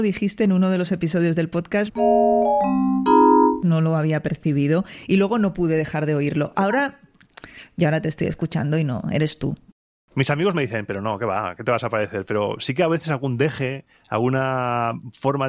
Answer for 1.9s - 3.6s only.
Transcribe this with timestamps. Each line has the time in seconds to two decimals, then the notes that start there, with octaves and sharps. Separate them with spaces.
1.95 A#3 G#4 D#5 F5
2.42 D5 G#5
2.61 G3 C4
3.06 C4 D#4 F4 G#4 A#5 B5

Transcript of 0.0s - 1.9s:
dijiste en uno de los episodios del podcast